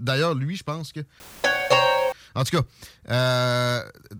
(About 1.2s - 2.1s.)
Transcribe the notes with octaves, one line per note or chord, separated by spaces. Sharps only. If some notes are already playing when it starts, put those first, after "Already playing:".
C#5 F#5 G5
C5 C#5 G5 A#5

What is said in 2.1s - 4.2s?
En tout cas, euh,